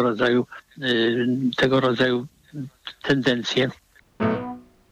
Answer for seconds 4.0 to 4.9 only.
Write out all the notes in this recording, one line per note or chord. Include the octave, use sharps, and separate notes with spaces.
B1 A2 F#3 A3
B3